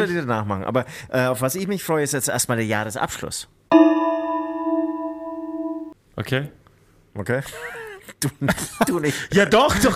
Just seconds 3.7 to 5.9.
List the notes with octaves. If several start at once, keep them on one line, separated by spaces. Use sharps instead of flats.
D#4 E4 E5 B5